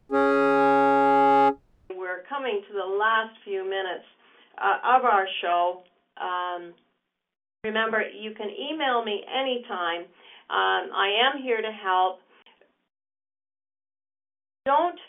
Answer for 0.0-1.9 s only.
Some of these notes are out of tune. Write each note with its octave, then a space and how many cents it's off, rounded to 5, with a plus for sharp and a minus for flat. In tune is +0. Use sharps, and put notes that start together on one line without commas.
C#4 +0 G#4 +0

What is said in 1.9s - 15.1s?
We're coming to the last few minutes uh, of our show. Um, remember, you can email me anytime. Um, I am here to help. Don't